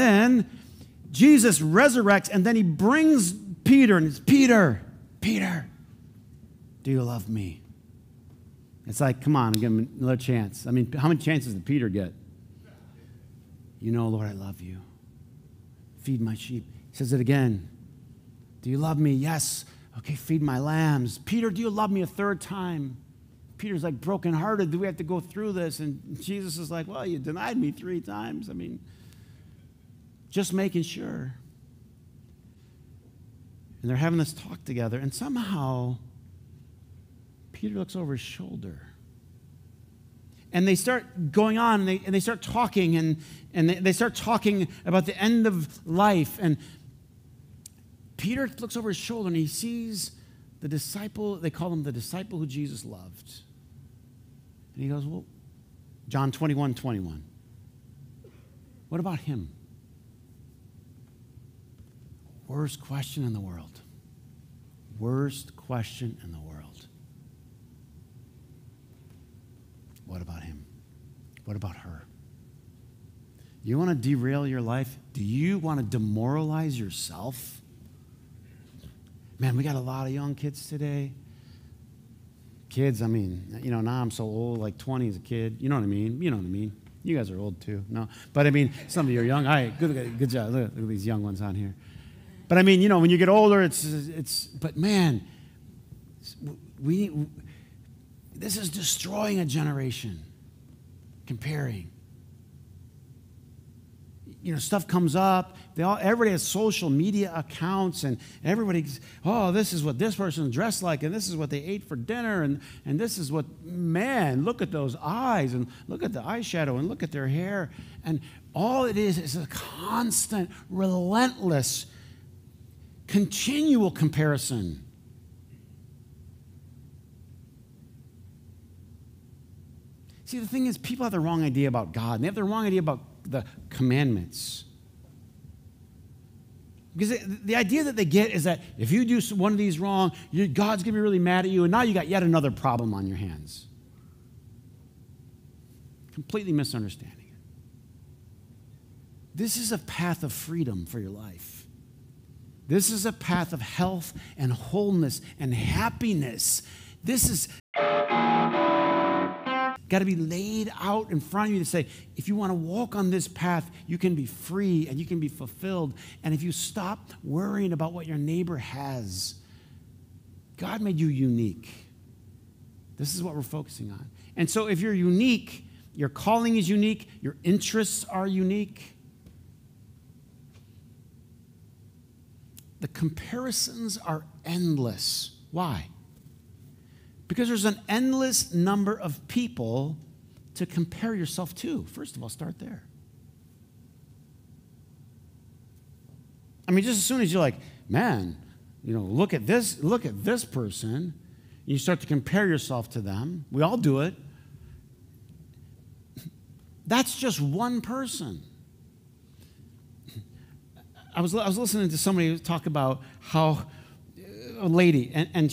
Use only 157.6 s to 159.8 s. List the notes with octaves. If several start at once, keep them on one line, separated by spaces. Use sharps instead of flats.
G#4 A4 D5 F5
E3 F#3 A#3 F4 G#4
F#2 D3 F#3 E4 D5
C4